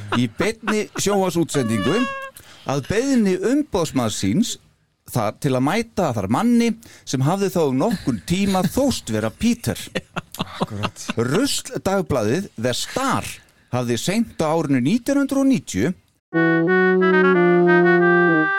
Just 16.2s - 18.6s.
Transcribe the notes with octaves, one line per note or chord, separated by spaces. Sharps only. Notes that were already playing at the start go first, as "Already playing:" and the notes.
E3 F#4
F#3 F#4
E4
D#4
C#4
F3 D4
D#4
F#4
G4
E3
D#3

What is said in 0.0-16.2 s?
í beinni sjóasútsendingu að beðni umbóðsmaður síns þar til að mæta þar manni sem hafði þá nokkun tíma þóst vera Peter. Akkurat. Rusl dagbladið The Star hafði seint á árinu 1990